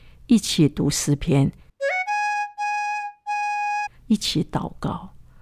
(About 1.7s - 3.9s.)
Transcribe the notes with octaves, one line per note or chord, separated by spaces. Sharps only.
C#5
F#5
G#5
G#5
G#5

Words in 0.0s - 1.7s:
一起读诗篇，